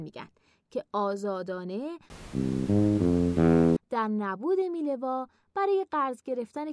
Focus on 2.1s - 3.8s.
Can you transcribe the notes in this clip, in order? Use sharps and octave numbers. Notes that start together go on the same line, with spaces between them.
C2
G#2
F2
E2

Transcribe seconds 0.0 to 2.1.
میگن که آزادانه